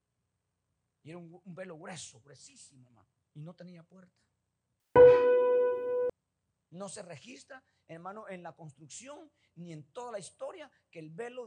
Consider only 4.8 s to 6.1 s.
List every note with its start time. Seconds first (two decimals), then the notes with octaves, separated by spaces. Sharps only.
4.96 B4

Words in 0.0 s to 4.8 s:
Y era un, velo grueso, gruesísimo, hermano. Y no tenía puerta.